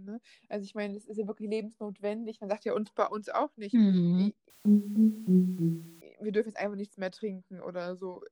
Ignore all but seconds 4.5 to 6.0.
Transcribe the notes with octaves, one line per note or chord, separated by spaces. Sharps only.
G#3
A3
F#3
E3